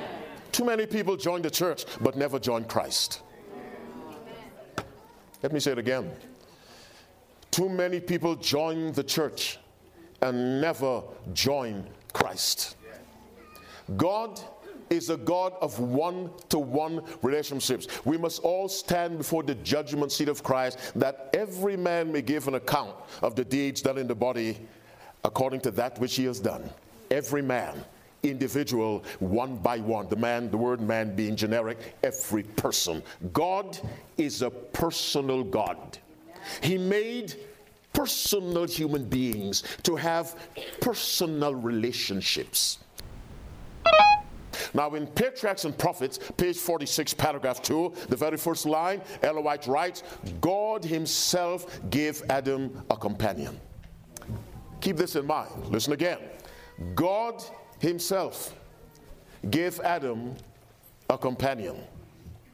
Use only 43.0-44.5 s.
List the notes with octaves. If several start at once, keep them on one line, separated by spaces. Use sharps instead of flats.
E5
D#5
G#5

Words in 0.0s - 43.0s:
Too many people join the church but never join Christ. Let me say it again. Too many people join the church and never join Christ. God is a God of one to one relationships. We must all stand before the judgment seat of Christ that every man may give an account of the deeds done in the body according to that which he has done. Every man, individual, one by one. The man, the word man being generic, every person. God is a personal God. He made personal human beings to have personal relationships.